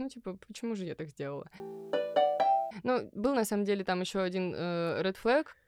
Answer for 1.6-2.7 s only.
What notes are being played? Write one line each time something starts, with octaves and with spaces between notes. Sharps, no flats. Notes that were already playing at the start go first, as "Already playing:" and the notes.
Already playing: E3 A3 G4
B4 D5
D5 F#5
E5 G5